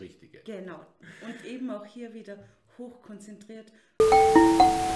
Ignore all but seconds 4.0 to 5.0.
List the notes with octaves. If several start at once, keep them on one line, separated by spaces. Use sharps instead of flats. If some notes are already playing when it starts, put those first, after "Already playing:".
Already playing: A4
G5
E4
F#5